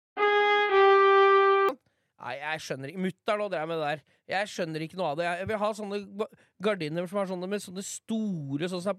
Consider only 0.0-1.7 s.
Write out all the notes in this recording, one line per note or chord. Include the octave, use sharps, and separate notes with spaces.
G#4
G4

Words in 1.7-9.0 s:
sant? Nei, jeg skjønner ikke Mutter'n drev med det der. Jeg skjønner ikke noe av det. Jeg vil ha sånne gardiner som er sånne med sånne store, sånn som er